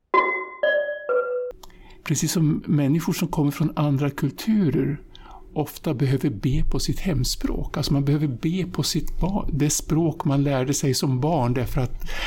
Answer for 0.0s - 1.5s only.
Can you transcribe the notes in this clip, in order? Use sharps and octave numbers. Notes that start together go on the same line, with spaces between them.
F#4
D5
B4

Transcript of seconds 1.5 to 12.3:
precis som människor som kommer från andra kulturer ofta behöver be på sitt hemspråk. Alltså man behöver be på sitt det språk man lärde sig som barn därför att